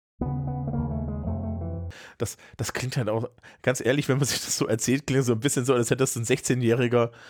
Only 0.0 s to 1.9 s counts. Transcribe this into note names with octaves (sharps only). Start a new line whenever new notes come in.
D#2 C#3 B3
B3
A3
D#2 C#3 A#3
A3
G#3
F2 C3 A3
A3
E3